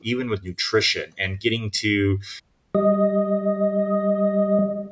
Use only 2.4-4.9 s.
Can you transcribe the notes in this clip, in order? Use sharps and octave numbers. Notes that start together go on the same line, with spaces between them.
G3 D#5